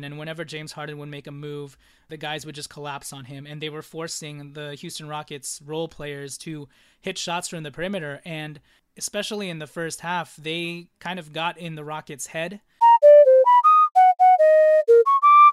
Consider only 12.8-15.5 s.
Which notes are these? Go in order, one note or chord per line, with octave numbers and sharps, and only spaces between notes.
A#5
D5
C5
B5
D#6
F#5
F#5
D#5
A#4
C#6
D6